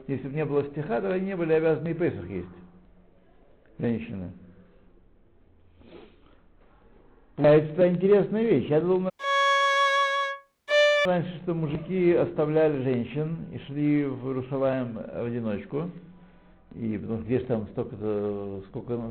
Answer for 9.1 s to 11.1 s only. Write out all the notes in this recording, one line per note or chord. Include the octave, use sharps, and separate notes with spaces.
C#5
D5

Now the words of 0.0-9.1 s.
если бы не было стиха, то они не были обязаны и Песах есть. Женщины. А это интересная вещь. Я думал